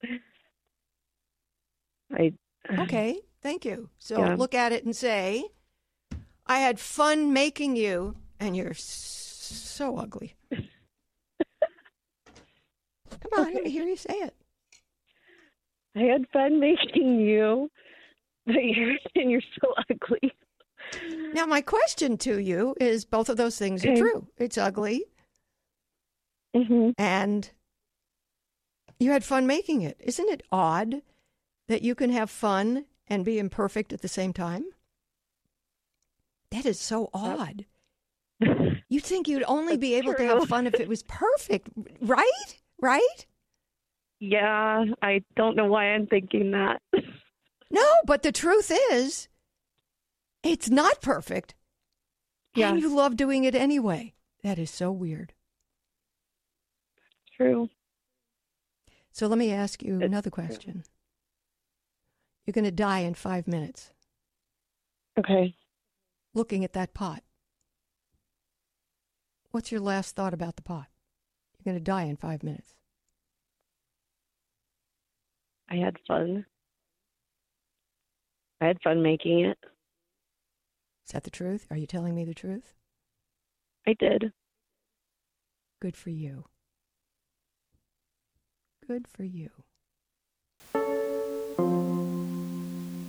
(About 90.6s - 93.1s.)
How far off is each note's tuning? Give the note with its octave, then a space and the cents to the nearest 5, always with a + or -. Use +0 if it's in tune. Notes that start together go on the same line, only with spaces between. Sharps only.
C#4 +20 A4 +0 C#5 +25
F3 +10 C4 +0 C6 +0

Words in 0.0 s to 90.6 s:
I Okay. Thank you. So Yeah. look at it and say, I had fun making you and you're s- so ugly. Come on, let me hear you say it. I had fun making you, but you're and you're so ugly. Now, my question to you is both of those things are true. It's ugly hmm and you had fun making it. Isn't it odd that you can have fun and be imperfect at the same time? That is so odd. You'd think you'd only be able to have fun if it was perfect, right? Right? Yeah, I don't know why I'm thinking that. No, but the truth is, it's not perfect. Yeah. And you love doing it anyway. That is so weird. True. So let me ask you It's another true. question. You're going to die in five minutes. Okay. looking at that pot. What's your last thought about the pot? You're going to die in five minutes. I had fun. I had fun making it. Is that the truth? Are you telling me the truth? I did. Good for you. Good for you.